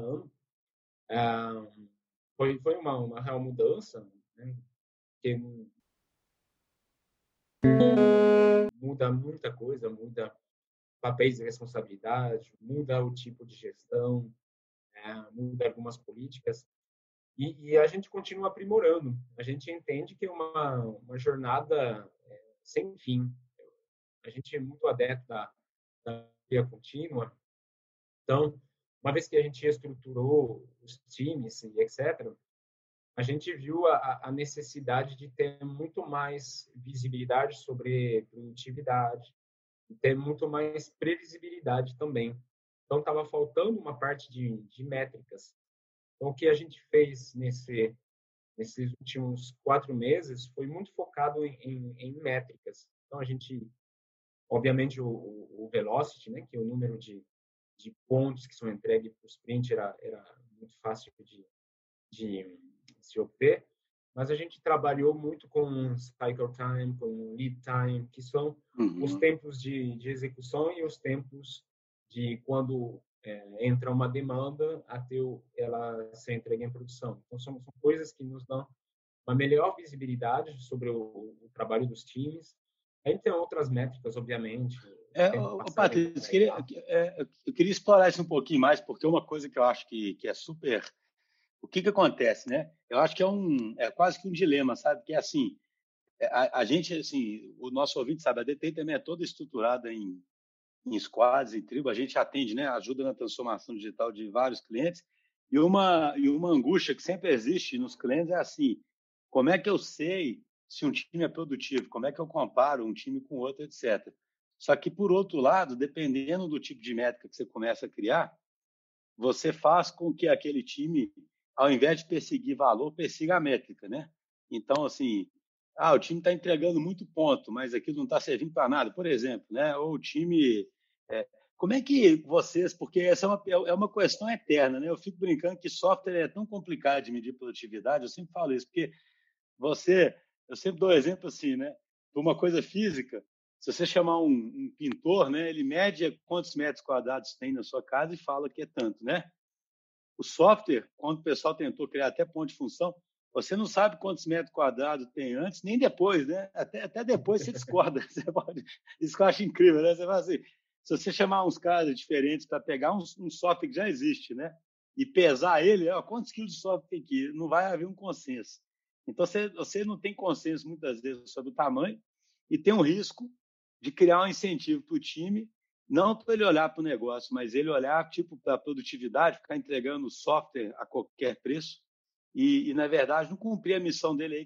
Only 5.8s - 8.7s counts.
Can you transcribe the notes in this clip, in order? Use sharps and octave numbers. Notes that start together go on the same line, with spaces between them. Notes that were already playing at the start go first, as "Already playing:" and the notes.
C3 A3
B3
G#3